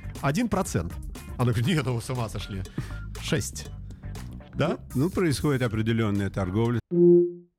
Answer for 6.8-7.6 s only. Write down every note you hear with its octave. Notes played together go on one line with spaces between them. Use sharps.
F3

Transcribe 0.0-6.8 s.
один процент. Она говорит, нет, ну вы с ума сошли. Шесть. Да? Ну, происходит определенная торговля,